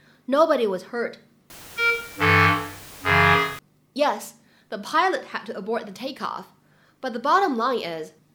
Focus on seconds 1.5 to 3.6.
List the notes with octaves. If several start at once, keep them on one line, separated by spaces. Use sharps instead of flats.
A#4
G2 E3 A4
F#2 C#3 E3 G#4